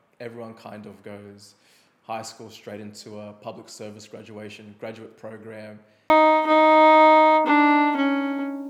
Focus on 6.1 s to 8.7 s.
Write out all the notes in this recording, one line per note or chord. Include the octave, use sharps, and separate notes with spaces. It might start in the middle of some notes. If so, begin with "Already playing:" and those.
Already playing: D#4
D#4
D4
C#4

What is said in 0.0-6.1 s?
everyone kind of goes high school straight into a public service graduation graduate program,